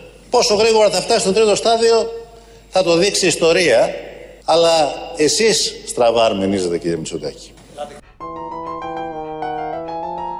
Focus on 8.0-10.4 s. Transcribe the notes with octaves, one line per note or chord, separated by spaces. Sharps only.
E3 C6
A#5
E3 B5
C6
E3 G5
G5
D#3
F#5
F5
E3 E5
G#5
F3 A5
A#5